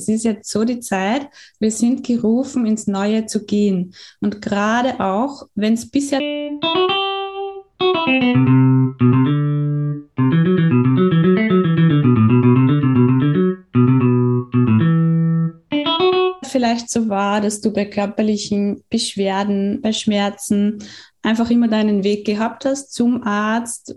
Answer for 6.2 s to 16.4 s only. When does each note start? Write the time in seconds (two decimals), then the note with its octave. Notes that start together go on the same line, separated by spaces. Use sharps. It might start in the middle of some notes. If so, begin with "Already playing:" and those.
Already playing: D4
6.63 E4
6.75 F#4
6.89 G4
7.81 F#4
7.94 E4
8.07 C4
8.21 B3
8.35 C3
8.47 C3
9.01 B2
9.13 C3
9.26 D3
10.18 C3
10.32 E3
10.46 F#3
10.58 E3
10.71 B2
10.85 C3
10.97 F#3
11.12 E3
11.24 F#3
11.37 A3
11.50 F#3
11.64 E3
11.78 E3
11.90 D3
12.04 B2
12.16 A2
12.30 B2
12.43 B2
12.56 C3
12.69 D3
12.83 C3
12.96 B2
13.09 C3
13.22 D3
13.35 F#3
13.75 B2
13.88 C3
14.01 B2
14.54 B2
14.67 A2
14.81 E3
15.72 D4
15.86 E4
16.00 F#4
16.13 F#4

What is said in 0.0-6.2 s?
Es ist jetzt so die Zeit. Wir sind gerufen, ins Neue zu gehen. Und gerade auch, wenn es bisher